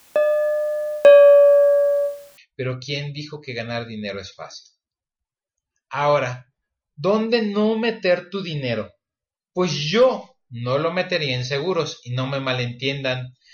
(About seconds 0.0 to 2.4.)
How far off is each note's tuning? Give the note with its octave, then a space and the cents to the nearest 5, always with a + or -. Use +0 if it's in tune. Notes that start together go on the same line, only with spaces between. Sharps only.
D5 +40
D5 -45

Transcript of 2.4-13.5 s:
pero ¿quién dijo que ganar dinero es fácil? Ahora, ¿Dónde no meter tu dinero? Pues yo no lo metería en seguros y no me malentiendan.